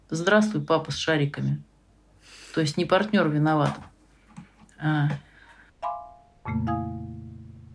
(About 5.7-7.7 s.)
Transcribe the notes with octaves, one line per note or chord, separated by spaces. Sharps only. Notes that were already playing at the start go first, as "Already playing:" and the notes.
E5 F5 G#5 B5 C6 D6
F2 A#2 C#3 A3 A#3
E4 F5 G#5 D#6 G#6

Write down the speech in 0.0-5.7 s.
Здравствуй, папа с шариками. То есть не партнер виноват. А.